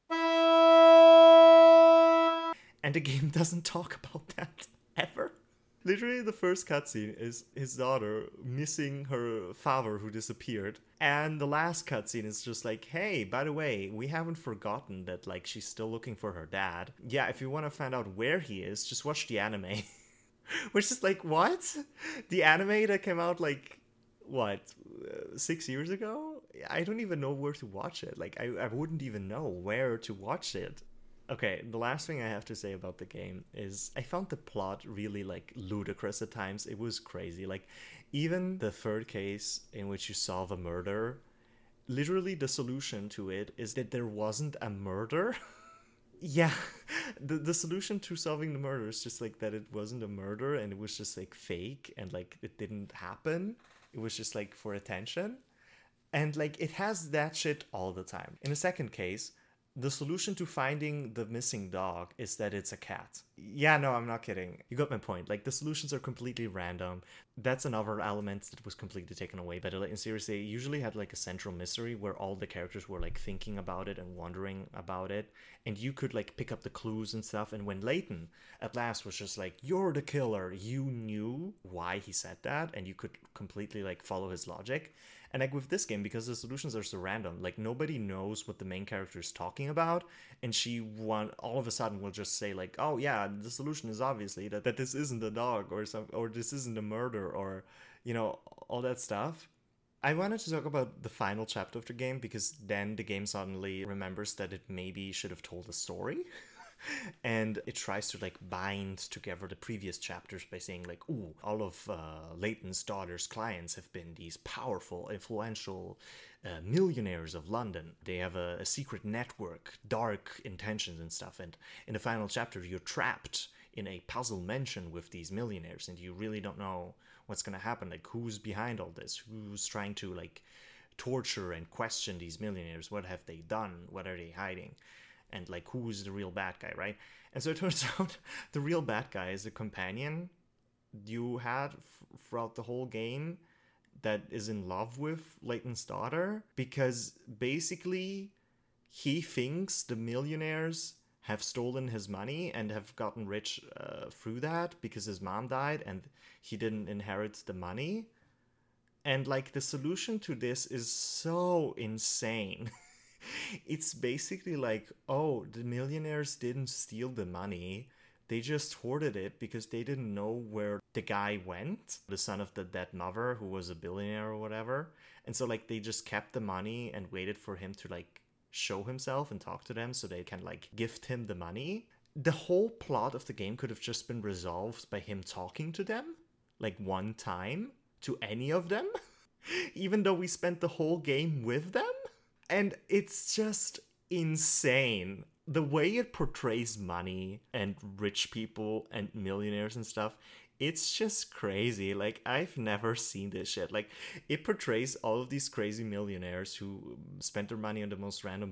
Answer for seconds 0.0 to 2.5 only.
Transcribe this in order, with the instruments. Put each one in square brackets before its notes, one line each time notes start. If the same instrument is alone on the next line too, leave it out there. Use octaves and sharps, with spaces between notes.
[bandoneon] E4 E5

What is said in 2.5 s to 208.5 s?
and the game doesn't talk about that ever. Literally, the first cutscene is his daughter missing her father who disappeared. And the last cutscene is just like, hey, by the way, we haven't forgotten that, like, she's still looking for her dad. Yeah, if you want to find out where he is, just watch the anime. Which is like, what? The anime that came out, like, what, uh, six years ago? I don't even know where to watch it. Like, I, I wouldn't even know where to watch it okay the last thing i have to say about the game is i found the plot really like ludicrous at times. It was crazy. Like even the third case in which you solve a murder literally the solution to it is that there wasn't a murder. Yeah the, the solution to solving the murder is just like that it wasn't a murder and it was just like fake and like it didn't happen. It was just like for attention. And like it has that shit all the time. In the second case the solution to finding the missing dog is that it's a cat. Yeah, no, I'm not kidding. You got my point. Like the solutions are completely random. That's another element that was completely taken away. But in series, they usually had like a central mystery where all the characters were like thinking about it and wondering about it, and you could like pick up the clues and stuff. And when Layton at last was just like, "You're the killer," you knew why he said that, and you could completely like follow his logic. And like with this game, because the solutions are so random, like nobody knows what the main character is talking about, and she one all of a sudden will just say like, "Oh yeah, the solution is obviously that, that this isn't a dog or some or this isn't a murder or you know all that stuff." I wanted to talk about the final chapter of the game because then the game suddenly remembers that it maybe should have told a story. and it tries to like bind together the previous chapters by saying like ooh all of uh, layton's daughter's clients have been these powerful influential uh, millionaires of london. They have a, a secret network dark intentions and stuff. And in the final chapter you're trapped in a puzzle mansion with these millionaires and you really don't know what's to happen. Like who's behind all this? Who's trying to like torture and question these millionaires? What have they done? What are they hiding and like who's the real bad guy, right? And so it turns out the real bad guy is a companion you had f- throughout the whole game that is in love with Layton's daughter because basically he thinks the millionaires have stolen his money and have gotten rich uh, through that because his mom died and he didn't inherit the money. And like the solution to this is so insane. it's basically like, oh, the millionaires didn't steal the money. They just hoarded it because they didn't know where the guy went, the son of the dead mother who was a billionaire or whatever. And so like they just kept the money and waited for him to like show himself and talk to them so they can like gift him the money. The whole plot of the game could have just been resolved by him talking to them like one time to any of them, even though we spent the whole game with them. And it's just insane. The way it portrays money and rich people and millionaires and stuff, it's just crazy. Like, I've never seen this shit. Like, it portrays all of these crazy millionaires who spent their money on the most random